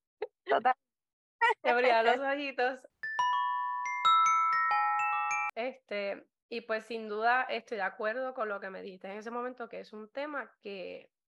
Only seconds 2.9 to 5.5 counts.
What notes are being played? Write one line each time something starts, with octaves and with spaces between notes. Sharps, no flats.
A6
B5
C#6
C7
E6
C#7
A#6
G#5
E7
D6
D7